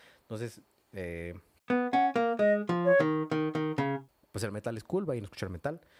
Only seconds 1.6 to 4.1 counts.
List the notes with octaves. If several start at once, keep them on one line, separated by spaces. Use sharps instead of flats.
B3
C#4 F#5
A#3
G#3 D#5
F3
C#5
D#3
D#3
D#3
C#3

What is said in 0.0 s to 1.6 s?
Entonces, eh,